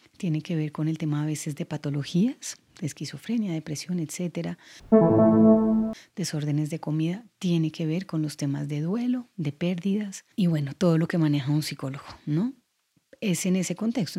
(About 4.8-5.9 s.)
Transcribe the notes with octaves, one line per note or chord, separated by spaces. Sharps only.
A3
E3
A2
A3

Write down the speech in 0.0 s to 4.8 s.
tienen que ver con el tema a veces de patologías, de esquizofrenia, depresión, etcétera,